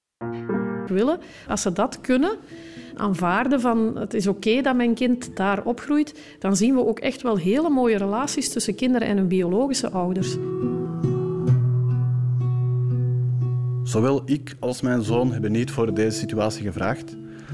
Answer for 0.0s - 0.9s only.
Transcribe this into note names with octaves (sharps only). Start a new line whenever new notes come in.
A#2
G3 A#3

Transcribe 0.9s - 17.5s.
willen. Als ze dat kunnen, aanvaarden van het is oké dat mijn kind daar opgroeit, dan zien we ook echt wel hele mooie relaties tussen kinderen en hun biologische ouders. Zowel ik als mijn zoon hebben niet voor deze situatie gevraagd.